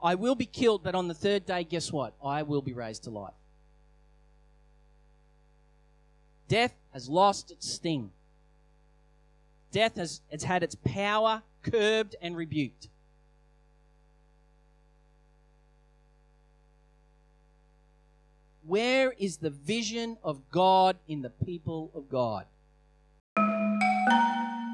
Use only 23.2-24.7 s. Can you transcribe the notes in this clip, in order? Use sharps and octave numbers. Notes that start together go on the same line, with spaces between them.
G#3
F#5
A#3 A#5